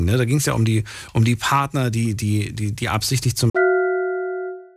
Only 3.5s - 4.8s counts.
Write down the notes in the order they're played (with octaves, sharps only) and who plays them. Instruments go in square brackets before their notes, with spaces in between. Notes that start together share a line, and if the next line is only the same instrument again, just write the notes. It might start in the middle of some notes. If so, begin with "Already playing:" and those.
[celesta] F#4 E5 F5 F6 F#6 B6